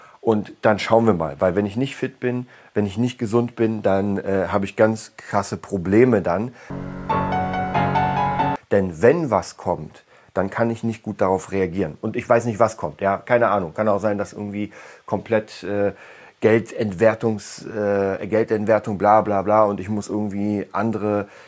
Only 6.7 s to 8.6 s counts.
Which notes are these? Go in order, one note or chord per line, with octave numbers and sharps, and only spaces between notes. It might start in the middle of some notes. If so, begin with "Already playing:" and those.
Already playing: F#1 F#2 C#3
F#1 F#2 C#3 A5 C#6
F#5
F#5
F#1 F#2 C#3 F5 G#5
F#5 A5
G#5 B5
C#3 F#5 A5